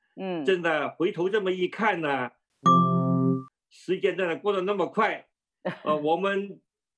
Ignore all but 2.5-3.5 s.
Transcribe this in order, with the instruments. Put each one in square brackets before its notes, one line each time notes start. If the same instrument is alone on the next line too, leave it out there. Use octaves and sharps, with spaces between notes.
[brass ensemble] C3 [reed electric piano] F3 [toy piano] D6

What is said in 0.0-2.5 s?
嗯，真的回头这么一看呢，